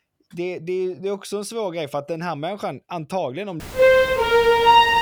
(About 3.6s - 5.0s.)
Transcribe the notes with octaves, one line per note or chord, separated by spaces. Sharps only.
C5
A#4
A#5